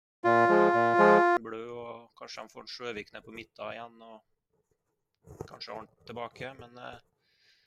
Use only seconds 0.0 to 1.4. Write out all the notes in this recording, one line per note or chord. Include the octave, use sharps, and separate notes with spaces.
A#2 F4
F3 G#3
A#2
F3 G#3